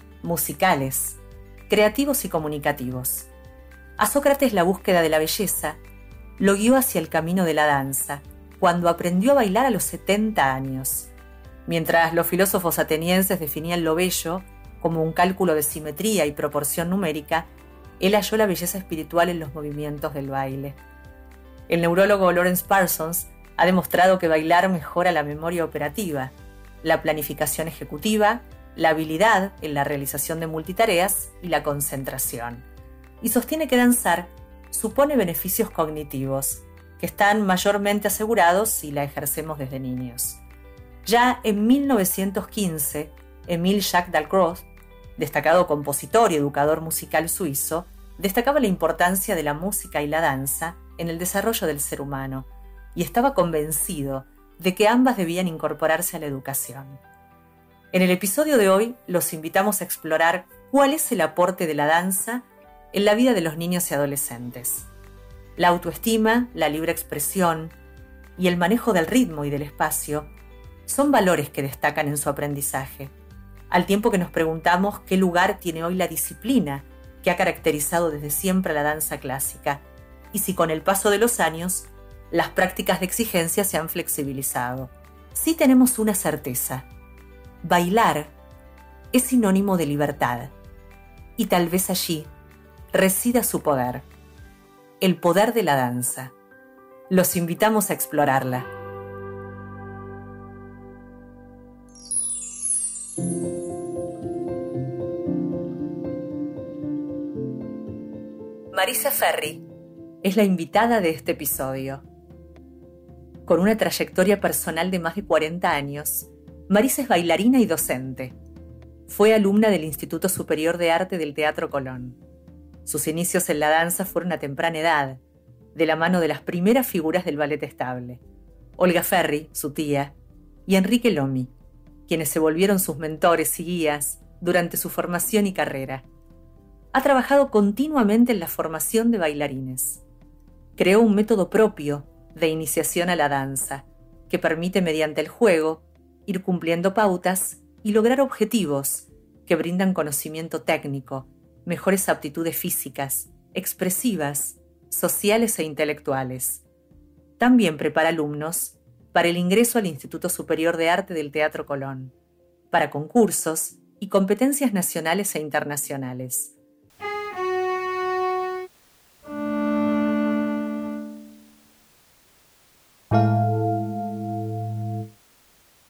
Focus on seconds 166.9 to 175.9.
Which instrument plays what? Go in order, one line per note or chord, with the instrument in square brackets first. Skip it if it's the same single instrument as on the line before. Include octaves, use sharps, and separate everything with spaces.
[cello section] G#4
F#4
[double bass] A3 D4
[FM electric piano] A2 G#3 E4 A4 F5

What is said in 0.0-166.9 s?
musicales, creativos y comunicativos. A Sócrates la búsqueda de la belleza lo guió hacia el camino de la danza, cuando aprendió a bailar a los 70 años. Mientras los filósofos atenienses definían lo bello como un cálculo de simetría y proporción numérica, él halló la belleza espiritual en los movimientos del baile. El neurólogo Lawrence Parsons ha demostrado que bailar mejora la memoria operativa, la planificación ejecutiva, la habilidad en la realización de multitareas y la concentración. Y sostiene que danzar supone beneficios cognitivos, que están mayormente asegurados si la ejercemos desde niños. Ya en 1915, Emile Jacques Dalcroze, destacado compositor y educador musical suizo, destacaba la importancia de la música y la danza en el desarrollo del ser humano y estaba convencido de que ambas debían incorporarse a la educación. En el episodio de hoy los invitamos a explorar cuál es el aporte de la danza en la vida de los niños y adolescentes. La autoestima, la libre expresión y el manejo del ritmo y del espacio son valores que destacan en su aprendizaje, al tiempo que nos preguntamos qué lugar tiene hoy la disciplina que ha caracterizado desde siempre la danza clásica, y si con el paso de los años las prácticas de exigencia se han flexibilizado. Sí tenemos una certeza, bailar es sinónimo de libertad, y tal vez allí resida su poder, el poder de la danza. Los invitamos a explorarla. Marisa Ferri es la invitada de este episodio. Con una trayectoria personal de más de 40 años, Marisa es bailarina y docente. Fue alumna del Instituto Superior de Arte del Teatro Colón. Sus inicios en la danza fueron a temprana edad, de la mano de las primeras figuras del ballet estable, Olga Ferri, su tía, y Enrique Lomi, quienes se volvieron sus mentores y guías durante su formación y carrera ha trabajado continuamente en la formación de bailarines. Creó un método propio de iniciación a la danza, que permite mediante el juego ir cumpliendo pautas y lograr objetivos que brindan conocimiento técnico, mejores aptitudes físicas, expresivas, sociales e intelectuales. También prepara alumnos para el ingreso al Instituto Superior de Arte del Teatro Colón, para concursos y competencias nacionales e internacionales